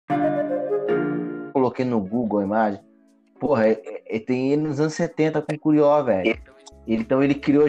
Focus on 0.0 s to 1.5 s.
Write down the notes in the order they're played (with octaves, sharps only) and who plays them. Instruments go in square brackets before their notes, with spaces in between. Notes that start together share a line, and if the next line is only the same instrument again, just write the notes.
[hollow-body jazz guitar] D3 G3 D4 F4 [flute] F5
[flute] D#5
D5
C5
G#4
[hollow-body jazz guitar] D3 F3 A#3 F4 [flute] G#4